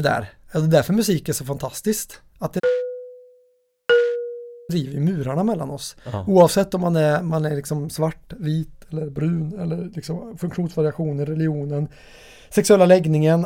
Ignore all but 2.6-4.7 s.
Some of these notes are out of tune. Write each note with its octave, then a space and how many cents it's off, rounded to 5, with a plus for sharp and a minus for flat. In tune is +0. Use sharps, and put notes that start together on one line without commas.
B4 +15
A#4 +45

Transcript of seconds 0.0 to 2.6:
där. Det är därför musik är så fantastiskt. Att det